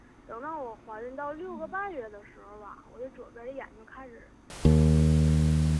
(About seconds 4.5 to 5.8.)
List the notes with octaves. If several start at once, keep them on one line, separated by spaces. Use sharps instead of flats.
D#2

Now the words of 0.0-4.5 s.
等到我怀孕到六个半月的时候吧，我的左边的眼睛开始